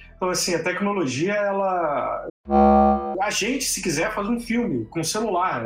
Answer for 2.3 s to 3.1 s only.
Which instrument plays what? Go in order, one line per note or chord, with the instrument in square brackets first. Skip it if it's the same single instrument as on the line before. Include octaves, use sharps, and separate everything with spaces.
[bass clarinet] C#2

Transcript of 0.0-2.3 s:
Então, assim, a tecnologia, ela.